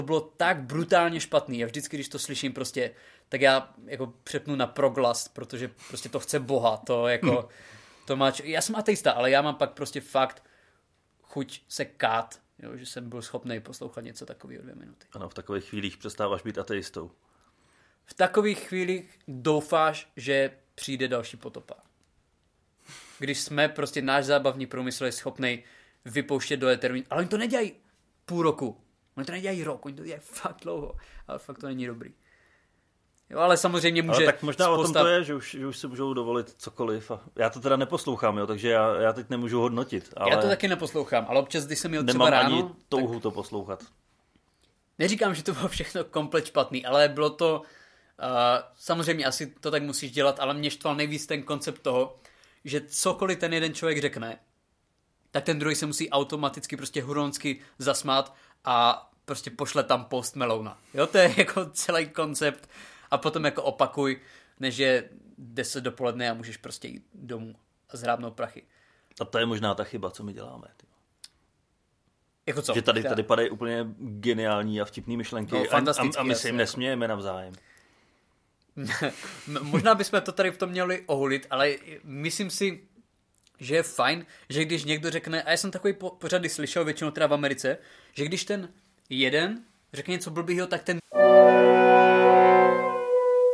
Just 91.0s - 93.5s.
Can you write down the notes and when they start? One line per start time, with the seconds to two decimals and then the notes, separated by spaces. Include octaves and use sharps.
91.13 B2 F#3 B3 D5
91.42 B4
92.26 C5
92.82 B4
93.11 B4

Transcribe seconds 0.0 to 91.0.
bylo tak brutálně špatný a vždycky, když to slyším prostě, tak já jako přepnu na proglas, protože prostě to chce Boha, to jako, to má, č- já jsem ateista, ale já mám pak prostě fakt chuť se kát, jo, že jsem byl schopný poslouchat něco takového dvě minuty. Ano, v takových chvílích přestáváš být ateistou. V takových chvílích doufáš, že přijde další potopa. Když jsme prostě náš zábavní průmysl je schopný vypouštět do éteru, ale oni to nedělají půl roku, oni to nedělají rok, oni to dělají fakt dlouho, ale fakt to není dobrý. Jo, ale samozřejmě může Ale tak možná o tom spousta... to je, že už, že už si můžou dovolit cokoliv. A já to teda neposlouchám, jo, takže já, já teď nemůžu hodnotit. Ale Já to taky neposlouchám, ale občas, když jsem měl třeba nemám ráno, ani touhu to poslouchat. neříkám, že to bylo všechno komplet špatný, ale bylo to, uh, samozřejmě asi to tak musíš dělat, ale mě štval nejvíc ten koncept toho, že cokoliv ten jeden člověk řekne, tak ten druhý se musí automaticky prostě huronsky zasmát a prostě pošle tam post Melouna. Jo, to je jako celý koncept a potom jako opakuj, než je 10 dopoledne a můžeš prostě jít domů a zhrábnout prachy. A to je možná ta chyba, co my děláme. Ty. Jako co? Že tady, tady padají úplně geniální a vtipné myšlenky No, a, a, a my se jim nesmějeme navzájem. Možná bychom to tady v tom měli ohulit, ale myslím si, že je fajn, že když někdo řekne, a já jsem takový po, pořady slyšel většinou teda v Americe, že když ten jeden řekne něco blbýho, tak ten